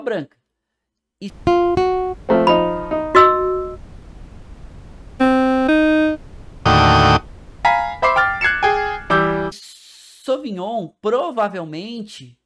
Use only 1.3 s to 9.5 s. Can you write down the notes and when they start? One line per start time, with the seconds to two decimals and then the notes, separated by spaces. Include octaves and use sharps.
1.47 F4
1.77 F#4
2.29 F3 A3 C4
2.47 F3 D#4 B5
2.91 D#4
3.15 F#4 D#5 E6
5.20 C4
5.68 D#4
6.66 D#2 A2 D3 F#4 G5 D#6
7.65 F5 G#5 A#5 B5 B6
8.02 C5 E5 B5 C6 D6 C7
8.16 G5 D6 F6 A6
8.41 F#6 G#6 C7 C#7 E7
8.63 G#4 G5 G#5
9.10 E3 G3 D6 E6 G6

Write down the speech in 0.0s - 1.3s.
branca. E